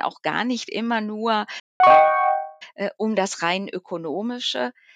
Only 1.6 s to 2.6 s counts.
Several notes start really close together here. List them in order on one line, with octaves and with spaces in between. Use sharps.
F#5 C#6 D#5 G5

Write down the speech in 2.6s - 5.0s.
äh, um das rein ökonomische,